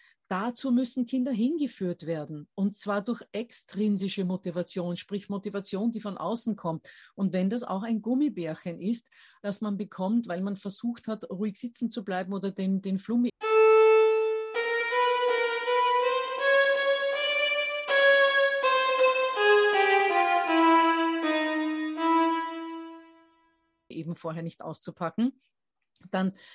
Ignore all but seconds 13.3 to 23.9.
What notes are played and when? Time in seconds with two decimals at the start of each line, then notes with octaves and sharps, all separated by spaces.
13.42 A4
14.54 A#4
14.92 B4
15.29 A#4
15.65 B4
16.02 C5
16.39 C#5
16.76 C#5
17.13 D5
17.88 C#5
18.63 C5
18.99 C5
19.37 G#4
19.74 G4
20.11 F4
20.48 E4
21.23 D#4
21.97 E4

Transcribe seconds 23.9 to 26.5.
eben vorher nicht auszupacken, dann